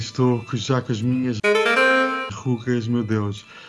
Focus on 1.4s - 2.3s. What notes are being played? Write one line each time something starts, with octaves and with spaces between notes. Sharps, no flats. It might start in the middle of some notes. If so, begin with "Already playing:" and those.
G#3
A4
A#3
C4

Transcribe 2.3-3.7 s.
rugas, meu Deus.